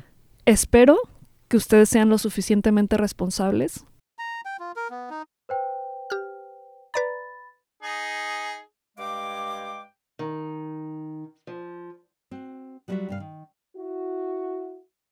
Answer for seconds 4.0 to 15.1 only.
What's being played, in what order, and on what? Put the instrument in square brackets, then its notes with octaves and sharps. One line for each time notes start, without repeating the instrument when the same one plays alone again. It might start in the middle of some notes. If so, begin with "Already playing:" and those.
[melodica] A#5
G5
F4
A#4
B3
D#4
[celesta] B4 C5 G5
[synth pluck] G4 F6
[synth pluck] B4 D5 A#5 [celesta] B5 A6
[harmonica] D#4 G#4
[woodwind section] G2 G#3 F5 G5 D6
[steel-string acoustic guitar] D#3
F3
[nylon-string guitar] C4 F#4
F#3 G3 D#4 F4 F#4 E5
G2 C3 F5
D#3
[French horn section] E4 F#4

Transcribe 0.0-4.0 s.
Espero que ustedes sean lo suficientemente responsables